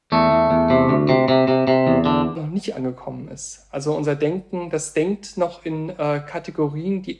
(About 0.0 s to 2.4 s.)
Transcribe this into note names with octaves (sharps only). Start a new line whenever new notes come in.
E2 A3
E2
E2
C3
D2
C3
C3
C3
C3
E2
D3